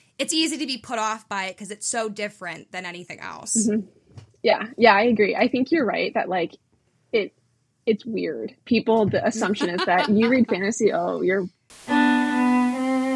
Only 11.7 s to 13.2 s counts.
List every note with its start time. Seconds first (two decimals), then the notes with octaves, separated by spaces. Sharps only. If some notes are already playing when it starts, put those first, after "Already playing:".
11.88 B3 D4
12.32 B3
12.76 C4